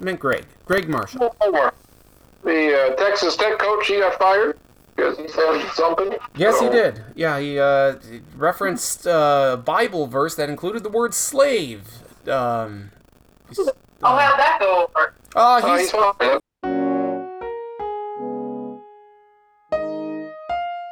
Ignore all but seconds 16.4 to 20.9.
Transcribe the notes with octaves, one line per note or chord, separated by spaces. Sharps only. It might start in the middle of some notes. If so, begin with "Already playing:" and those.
A#2 F#3 C#4 F#4
A#4
G#4
C#3 G#3 B3
D#3 G#3 D#4 D#5
F5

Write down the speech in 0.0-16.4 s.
I meant Greg. Greg Marshall. Over. The uh, Texas Tech coach, he got fired because he said something. Yes, he did. Yeah, he uh, referenced uh, a Bible verse that included the word slave. Um, he's- Oh, how'd that go over? oh, he's, he's fired.